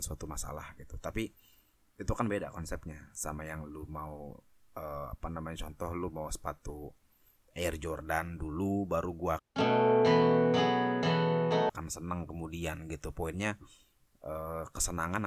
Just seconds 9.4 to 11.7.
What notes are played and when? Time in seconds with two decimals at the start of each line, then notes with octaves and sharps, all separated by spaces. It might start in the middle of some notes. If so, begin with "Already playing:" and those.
9.56 B2 A3 C#4
10.05 E3 B3 F#4 B4
10.54 F#3 B3 E4 G#4
11.03 E3 B3 F#4 A4
11.51 F#3 A3 D#4